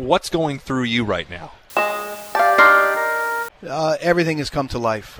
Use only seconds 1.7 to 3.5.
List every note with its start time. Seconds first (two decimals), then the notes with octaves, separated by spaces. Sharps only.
1.77 G#3 D#5 E7
2.35 G4 D5 F5 A5
2.58 D4 D#4 A#5 C6 F6 C7
2.96 A#4